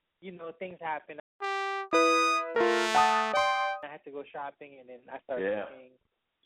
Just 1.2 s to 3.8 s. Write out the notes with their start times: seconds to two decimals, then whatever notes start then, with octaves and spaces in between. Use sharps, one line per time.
1.42 G4
1.93 E4 B4 D#6
2.56 A3 F4 A#4
2.95 F#5 A5 D#6
3.33 D5 G5 C6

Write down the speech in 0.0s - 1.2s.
you know, things happen.